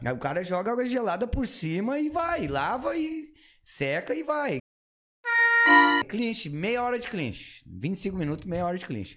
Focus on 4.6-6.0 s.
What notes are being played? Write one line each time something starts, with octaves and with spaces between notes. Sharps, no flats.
A#4
D4 F4 B5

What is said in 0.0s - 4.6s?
Aí o cara joga água gelada por cima e vai, lava e seca e vai.